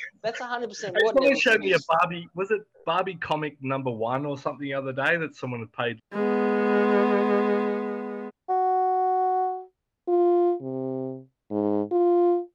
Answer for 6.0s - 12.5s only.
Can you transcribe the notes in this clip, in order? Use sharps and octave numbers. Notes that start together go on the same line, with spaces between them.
G#3 B3
F#4
F4
C3
G#2
F4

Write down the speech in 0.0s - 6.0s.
that's hundred percent what Someone showed me a. Barbie. Was it Barbie comic number one or something the other day that someone had paid